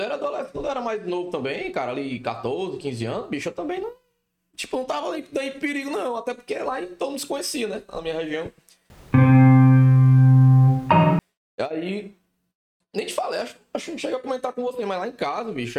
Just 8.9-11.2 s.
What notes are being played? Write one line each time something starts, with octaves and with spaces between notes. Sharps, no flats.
C3 C4
D3 E3 F#3 D#5 A#5